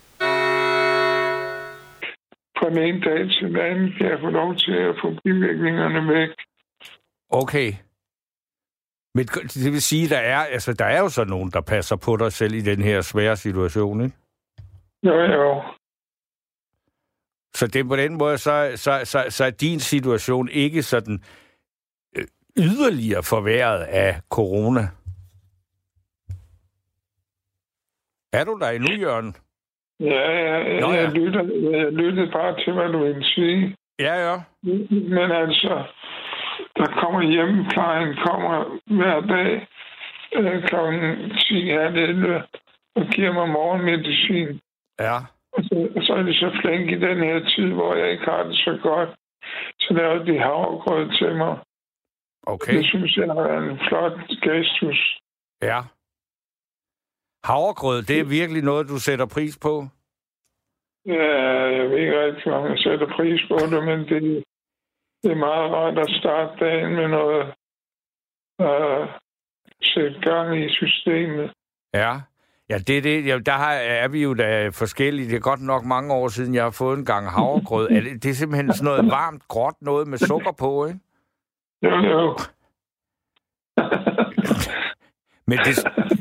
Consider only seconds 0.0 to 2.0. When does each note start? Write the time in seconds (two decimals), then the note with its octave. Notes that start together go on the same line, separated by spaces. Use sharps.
0.21 C#3 F#4 E5